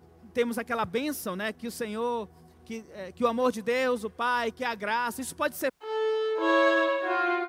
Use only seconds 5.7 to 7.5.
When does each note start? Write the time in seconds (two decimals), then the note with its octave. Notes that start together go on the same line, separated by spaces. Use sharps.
5.83 A4
6.38 E4 C#5
7.02 F4 F#4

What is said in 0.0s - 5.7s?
temos aquela bênção, né, que o Senhor que, é, que o amor de Deus, o Pai, que a graça, isso pode ser